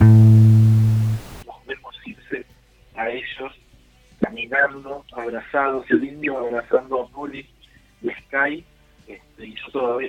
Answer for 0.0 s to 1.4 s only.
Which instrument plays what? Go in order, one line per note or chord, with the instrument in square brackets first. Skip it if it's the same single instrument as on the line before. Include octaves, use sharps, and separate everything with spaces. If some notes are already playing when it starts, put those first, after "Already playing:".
[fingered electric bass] A2